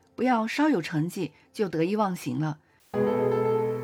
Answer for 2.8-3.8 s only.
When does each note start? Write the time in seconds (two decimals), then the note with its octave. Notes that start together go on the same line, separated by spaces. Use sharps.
2.94 B2 G#3 B3 G#4
3.07 A4
3.19 G#4
3.32 A4
3.45 A4